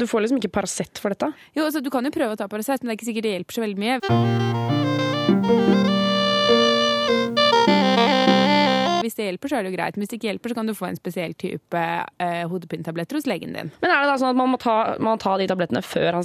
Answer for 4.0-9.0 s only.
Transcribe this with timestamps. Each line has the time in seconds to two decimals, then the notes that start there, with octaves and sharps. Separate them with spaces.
4.03 G4
4.09 A#2 F4
4.24 G4
4.39 G4
4.54 A#4
4.69 D3 D5
4.83 C5
4.98 C5
5.13 D5
5.28 G3
5.43 A#3 A#4
5.58 G4
5.68 G3
5.74 C5
5.84 C5
5.88 D5
6.48 A#3
7.08 A#3 C5
7.37 D5
7.52 A#4
7.67 G3 D4
7.82 C4
7.97 A#3
8.07 D4
8.12 C4
8.27 G3 C4
8.47 D4
8.67 C4
8.86 F4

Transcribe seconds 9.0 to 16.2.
Hvis det hjelper, så er det jo greit. Men hvis det ikke hjelper, så kan du få en spesiell type eh, hodepinetabletter hos legen din. Men er det da sånn at man må ta, man ta de tablettene før han